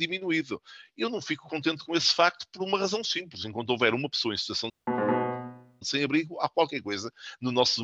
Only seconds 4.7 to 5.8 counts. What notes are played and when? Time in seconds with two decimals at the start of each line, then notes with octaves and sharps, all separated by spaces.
4.87 B2
4.98 G#2
5.08 B2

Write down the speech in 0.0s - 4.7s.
diminuído. Eu não fico contente com esse facto por uma razão simples. Enquanto houver uma pessoa em situação